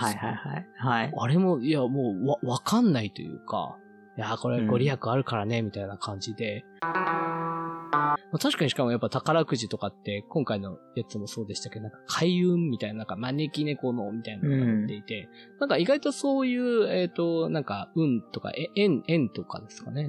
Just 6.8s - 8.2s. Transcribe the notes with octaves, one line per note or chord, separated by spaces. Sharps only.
E3
F#3
E3
D3